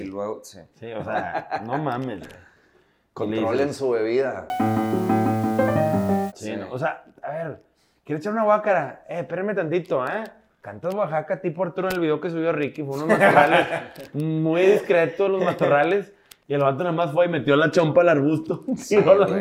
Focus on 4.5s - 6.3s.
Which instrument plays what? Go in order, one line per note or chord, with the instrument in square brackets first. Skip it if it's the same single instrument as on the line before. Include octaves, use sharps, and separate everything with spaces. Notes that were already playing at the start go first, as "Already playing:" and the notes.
Already playing: [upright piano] F#5
A2
A2
F#3
A2
A2
A2
A2 C5
D5
D#3 D#5
G2
G3